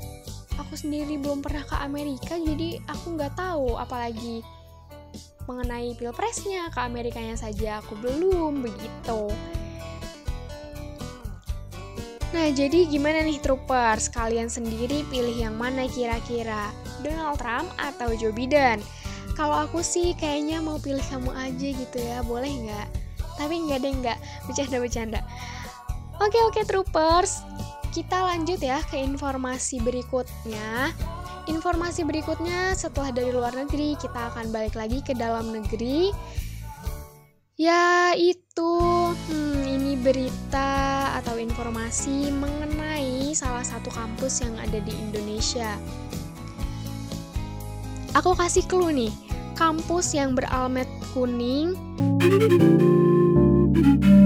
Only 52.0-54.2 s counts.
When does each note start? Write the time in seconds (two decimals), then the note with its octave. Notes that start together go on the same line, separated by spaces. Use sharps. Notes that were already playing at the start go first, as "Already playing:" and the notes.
Already playing: A2 F3 C#4
52.21 F4
52.30 G4
52.40 A4
52.49 F4
52.59 D3 F3 A#3 D4 E4 G4
52.79 F4
53.36 C#2 C#3 G3 A#3 D4
53.74 E4
53.83 C#4
54.03 G3